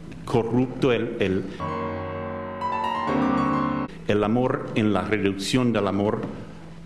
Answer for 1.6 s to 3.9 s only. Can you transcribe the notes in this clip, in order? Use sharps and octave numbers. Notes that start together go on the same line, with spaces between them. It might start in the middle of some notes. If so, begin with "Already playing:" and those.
Already playing: F#1 F#2 D#3 F#3 B5 C#6
C6
B5
A5
A#5
C6
D#2 D3 G3 C4 C#6
D6
C#6
C6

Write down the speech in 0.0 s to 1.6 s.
corrupto el, el,